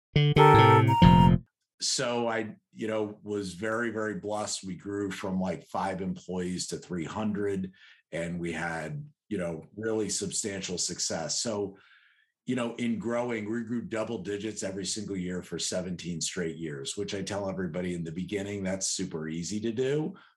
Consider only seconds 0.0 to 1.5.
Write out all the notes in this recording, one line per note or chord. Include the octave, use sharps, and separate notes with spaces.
D3
D3 G4 A4 A#4
A2 C3
A#5
F1 A#2 F3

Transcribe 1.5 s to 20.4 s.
So I, you know, was very, very blessed. We grew from like five employees to 300, and we had, you know, really substantial success. So you know, in growing, we grew double digits every single year for 17 straight years, which I tell everybody in the beginning, that's super easy to do.